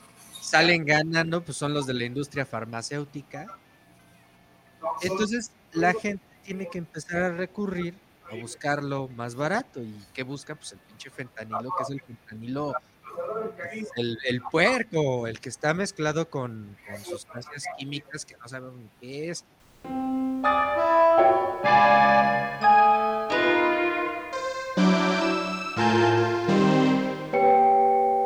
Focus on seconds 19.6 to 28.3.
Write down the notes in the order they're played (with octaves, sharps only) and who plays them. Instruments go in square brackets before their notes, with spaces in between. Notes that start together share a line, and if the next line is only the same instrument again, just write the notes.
[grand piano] C4
[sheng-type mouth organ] D5 [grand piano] G#5 D#6 A6
[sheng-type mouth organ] E4
[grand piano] F#4 C#5 G5
[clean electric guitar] C#2 F5 B5 [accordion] D5 G#5
[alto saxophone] A3 [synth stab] G#5 D#6 D#7
[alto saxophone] D#4 [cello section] F4 [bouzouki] A#4 B4
[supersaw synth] C5
F#3 D4 E4 D6 G6 D7
E6 E7
A2 F4 A#4 G#5 A5 G6
F4
D#3 G3 C4 C5
[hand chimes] A#3 G4 B4 C#5 G5 C#7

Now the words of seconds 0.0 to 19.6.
salen ganando pues son los de la industria farmacéutica. Entonces la gente tiene que empezar a recurrir a buscarlo más barato y que busca pues el pinche fentanilo, que es el fentanilo el, el puerco, el que está mezclado con, con sustancias químicas que no sabemos ni qué es.